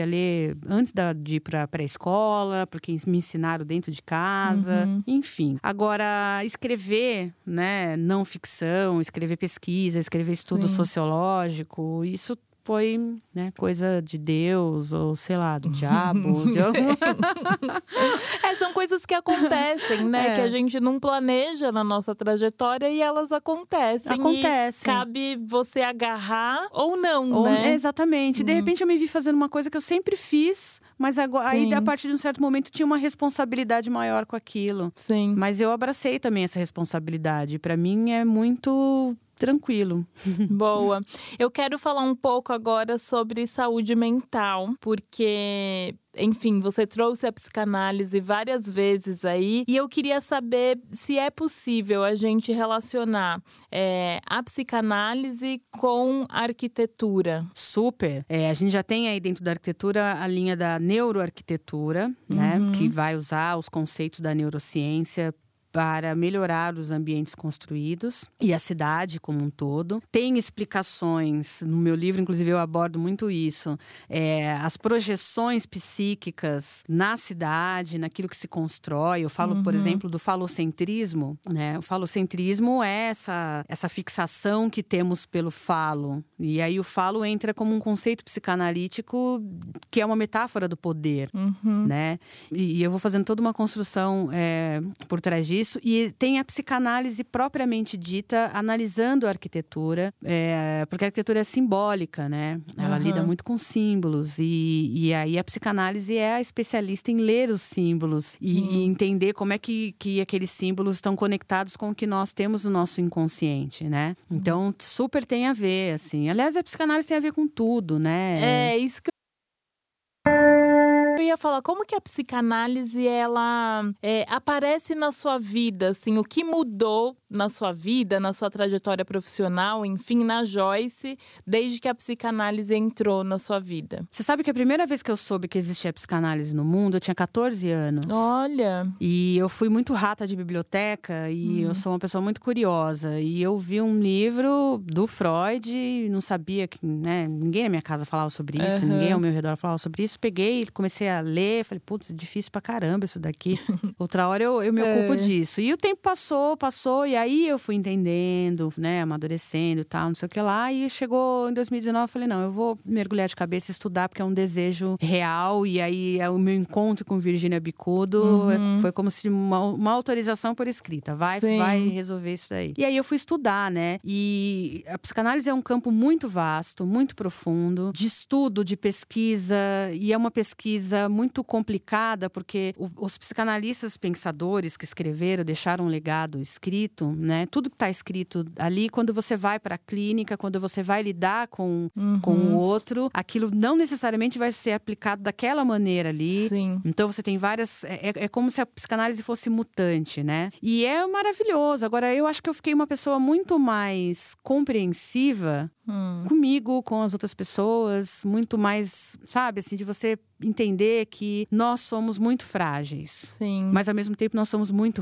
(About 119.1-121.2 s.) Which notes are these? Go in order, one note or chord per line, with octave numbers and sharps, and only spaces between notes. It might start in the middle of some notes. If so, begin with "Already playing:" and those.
D4